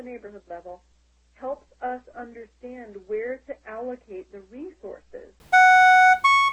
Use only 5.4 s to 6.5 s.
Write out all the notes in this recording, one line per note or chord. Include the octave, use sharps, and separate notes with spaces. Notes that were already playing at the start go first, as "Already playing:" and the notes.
F#5
C#6